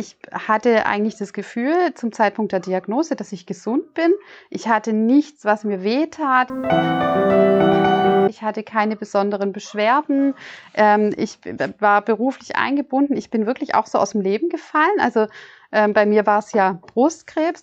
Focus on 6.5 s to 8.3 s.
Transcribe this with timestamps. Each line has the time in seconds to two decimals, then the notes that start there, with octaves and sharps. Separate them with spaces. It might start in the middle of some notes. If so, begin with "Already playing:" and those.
Already playing: C4
6.64 E5
6.70 E3 F#5
7.01 D5
7.15 G3
7.30 E5
7.60 E3 F#5
7.71 G5
7.84 F#5
8.04 G3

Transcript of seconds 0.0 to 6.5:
Ich hatte eigentlich das Gefühl zum Zeitpunkt der Diagnose, dass ich gesund bin. Ich hatte nichts, was mir wehtat.